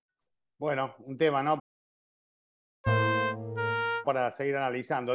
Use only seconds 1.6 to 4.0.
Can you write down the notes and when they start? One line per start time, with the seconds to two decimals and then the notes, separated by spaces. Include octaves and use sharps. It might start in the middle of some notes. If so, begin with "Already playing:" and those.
2.87 A2 A#3 C5
3.58 A#4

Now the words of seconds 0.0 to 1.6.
Bueno, un tema, ¿no?